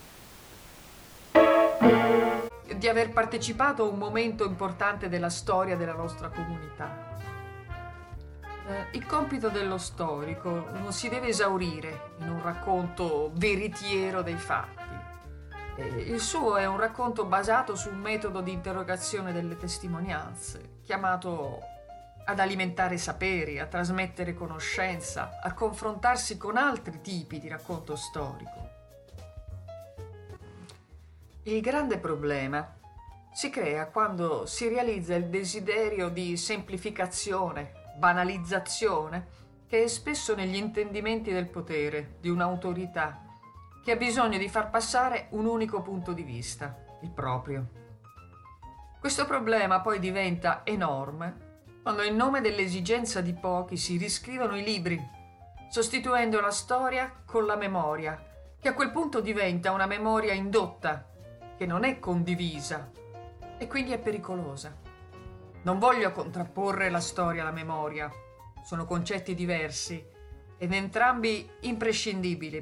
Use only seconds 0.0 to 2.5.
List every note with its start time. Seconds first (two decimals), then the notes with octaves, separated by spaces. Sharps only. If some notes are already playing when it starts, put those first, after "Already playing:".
1.35 D#4 E4 A4 C#5 D#5 E5
1.81 A#2 A3 A#3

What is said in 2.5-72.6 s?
di aver partecipato a un momento importante della storia della nostra comunità. Eh, il compito dello storico non si deve esaurire in un racconto veritiero dei fatti. Eh, il suo è un racconto basato su un metodo di interrogazione delle testimonianze, chiamato ad alimentare saperi, a trasmettere conoscenza, a confrontarsi con altri tipi di racconto storico. Il grande problema si crea quando si realizza il desiderio di semplificazione, banalizzazione, che è spesso negli intendimenti del potere, di un'autorità, che ha bisogno di far passare un unico punto di vista, il proprio. Questo problema poi diventa enorme quando in nome dell'esigenza di pochi si riscrivono i libri, sostituendo la storia con la memoria, che a quel punto diventa una memoria indotta, che non è condivisa e quindi è pericolosa. Non voglio contrapporre la storia alla memoria, sono concetti diversi ed entrambi imprescindibili